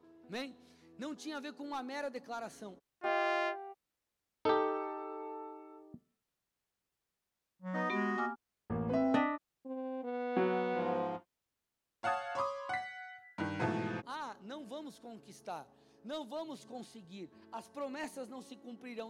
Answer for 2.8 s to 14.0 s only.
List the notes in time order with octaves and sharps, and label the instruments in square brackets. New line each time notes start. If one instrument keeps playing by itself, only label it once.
[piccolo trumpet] F4 [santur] G4 F5 F#5 [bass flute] D#5
[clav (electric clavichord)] D#4 G4 [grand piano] A4
[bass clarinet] F#3
[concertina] B3 D#4 [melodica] D#5
[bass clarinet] G#3 [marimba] B3 G4 [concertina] F#4
[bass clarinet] A#3 [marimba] G#5 D6 F6
[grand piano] A1 A#3
[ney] C4 [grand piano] B4 E5
[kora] D4 D#5 [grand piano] B6
[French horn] C4
B3
[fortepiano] F#3
[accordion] G#2 F3
[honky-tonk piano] C#5 F5 F#5 A5 D#6 G#6
C#5 B5 C6 D6 D#6
F#5 B6
G2 D#3
G#2 B2 E3 F3 A3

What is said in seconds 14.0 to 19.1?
Ah, não vamos conquistar, não vamos conseguir, as promessas não se cumprirão.